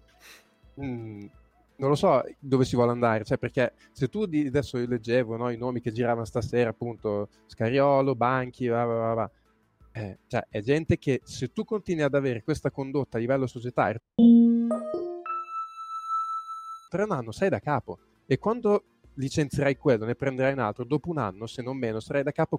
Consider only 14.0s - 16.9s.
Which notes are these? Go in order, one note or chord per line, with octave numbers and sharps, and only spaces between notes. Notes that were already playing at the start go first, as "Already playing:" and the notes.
A#3
D#5
F4
E6